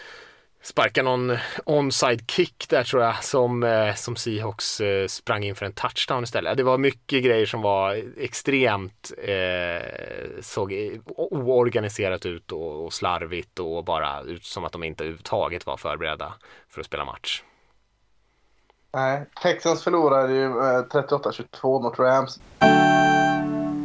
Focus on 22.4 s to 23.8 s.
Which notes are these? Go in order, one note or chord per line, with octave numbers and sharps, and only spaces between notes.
D3 F#3 A3 G5